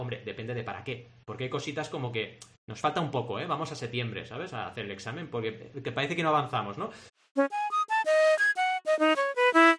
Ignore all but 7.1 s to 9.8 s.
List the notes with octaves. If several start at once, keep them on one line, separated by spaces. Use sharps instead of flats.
C#4
G#5
D#6
A5
D#5
G#6
F#5
D#5
D#4
C#5
B4
E4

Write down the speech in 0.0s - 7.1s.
Hombre, depende de para qué. Porque hay cositas como que nos falta un poco, ¿eh? Vamos a septiembre, ¿sabes? A hacer el examen, porque que parece que no avanzamos, ¿no?